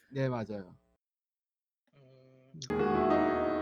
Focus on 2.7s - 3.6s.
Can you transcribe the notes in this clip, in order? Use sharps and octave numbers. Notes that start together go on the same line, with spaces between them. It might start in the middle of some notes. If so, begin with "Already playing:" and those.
Already playing: E1 D#2 D#3 G#3 G#4
F#4
E4
D#4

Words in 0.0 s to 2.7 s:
네, 맞아요. 음,